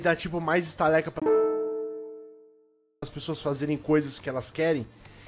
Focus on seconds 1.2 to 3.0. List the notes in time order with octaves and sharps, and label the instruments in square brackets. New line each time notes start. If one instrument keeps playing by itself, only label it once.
[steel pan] D#4 A4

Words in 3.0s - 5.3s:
as pessoas fazerem coisas que elas querem.